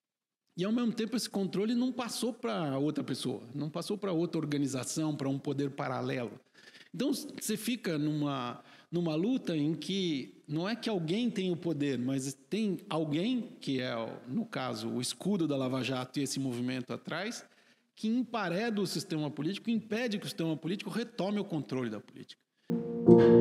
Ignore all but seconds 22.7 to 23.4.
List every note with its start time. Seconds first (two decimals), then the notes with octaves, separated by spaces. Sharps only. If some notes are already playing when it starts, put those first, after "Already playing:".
Already playing: F3 A#3
23.06 A#2 F3 A#3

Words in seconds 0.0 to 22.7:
E ao mesmo tempo esse controle não passou para outra pessoa, não passou para outra organização, para um poder paralelo. Então você fica numa numa luta em que não é que alguém tem o poder, mas tem alguém que é, no caso, o escudo da Lava Jato e esse movimento atrás, que empareda o sistema político, impede que o sistema político retome o controle da política.